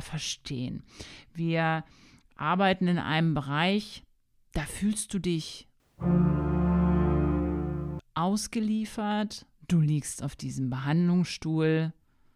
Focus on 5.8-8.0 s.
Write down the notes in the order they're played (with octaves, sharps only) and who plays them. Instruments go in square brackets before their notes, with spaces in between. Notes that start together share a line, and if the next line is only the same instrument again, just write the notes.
[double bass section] D2 D3 F3